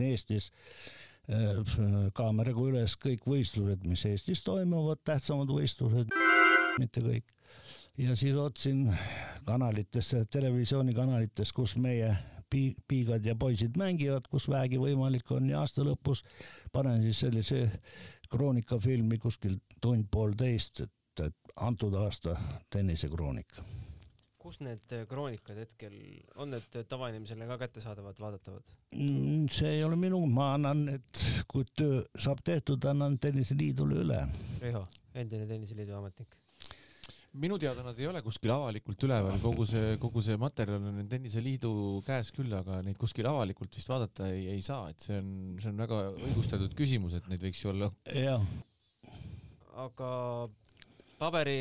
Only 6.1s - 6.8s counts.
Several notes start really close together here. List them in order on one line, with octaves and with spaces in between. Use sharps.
G4 E4 C5 F#4 F5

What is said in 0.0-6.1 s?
Eestis kaameraga üles kõik võistlused, mis Eestis toimuvad, tähtsamad võistlused,